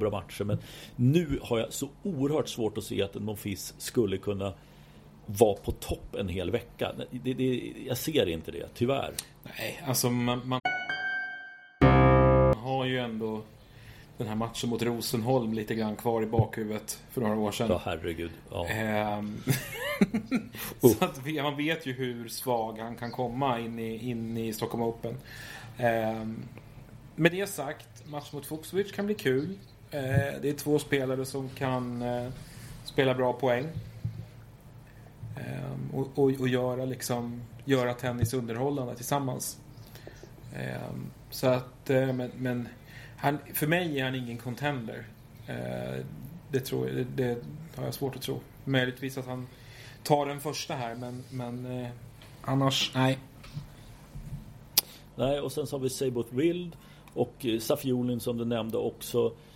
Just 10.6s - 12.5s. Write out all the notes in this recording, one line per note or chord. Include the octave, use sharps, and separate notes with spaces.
F#5
G6
C2